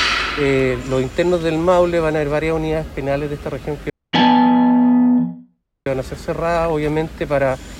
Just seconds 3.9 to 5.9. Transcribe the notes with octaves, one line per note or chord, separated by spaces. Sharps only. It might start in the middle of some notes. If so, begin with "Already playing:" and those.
F3 B3 B4 D#5 G#5 A5